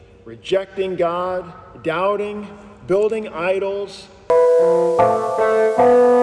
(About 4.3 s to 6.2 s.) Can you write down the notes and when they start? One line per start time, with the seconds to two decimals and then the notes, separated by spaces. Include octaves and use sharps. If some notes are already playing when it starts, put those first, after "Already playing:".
Already playing: B4 E5 B5
4.59 F3
4.98 A3 C5 F5 A5 D6
5.38 A3
5.77 B3 C5 F5 A5 D6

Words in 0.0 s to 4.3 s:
rejecting God, doubting, building idols,